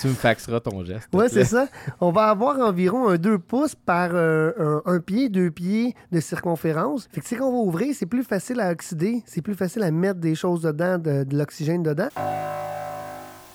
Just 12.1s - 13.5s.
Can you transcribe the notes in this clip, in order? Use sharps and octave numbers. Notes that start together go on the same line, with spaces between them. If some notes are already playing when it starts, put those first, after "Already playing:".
G#1 D5 F#5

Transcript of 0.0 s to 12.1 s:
Tu me faxeras ton geste. Ouais, c'est ça. On va avoir environ un 2 pouces par euh, un, un pied, deux pieds de circonférence. Fait que c'est qu'on va ouvrir, c'est plus facile à oxyder, c'est plus facile à mettre des choses dedans, de, de l'oxygène dedans.